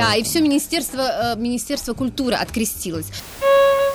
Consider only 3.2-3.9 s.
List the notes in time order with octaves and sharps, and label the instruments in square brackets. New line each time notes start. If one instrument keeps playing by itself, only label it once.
[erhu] C#5